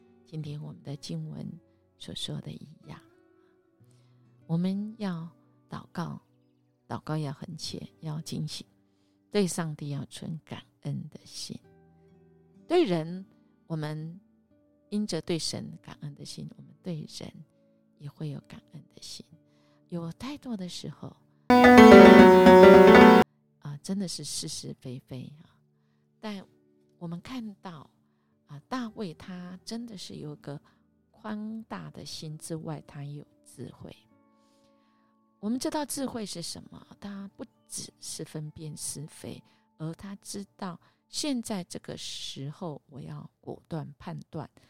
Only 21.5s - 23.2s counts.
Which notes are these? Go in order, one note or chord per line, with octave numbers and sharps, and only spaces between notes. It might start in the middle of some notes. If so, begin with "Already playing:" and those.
Already playing: B3
B3
A3
G3
F#3
G3
F#3
F#3
G3
F#3
A3
B3
A3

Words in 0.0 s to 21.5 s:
今天我们的经文所说的一样，我们要祷告，祷告要很切，要警醒。对上帝要存感恩的心，对人，我们因着对神感恩的心，我们对人也会有感恩的心。有太多的时候